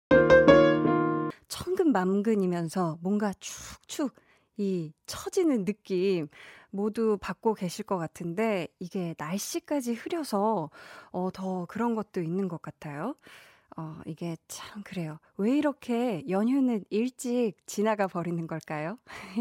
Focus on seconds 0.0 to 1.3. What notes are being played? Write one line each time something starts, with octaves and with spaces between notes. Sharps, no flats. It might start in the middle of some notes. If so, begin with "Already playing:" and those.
D#3 A#3 F4 C5
C5
D#3 A#3 F4 C#5
D#3 A#3 F4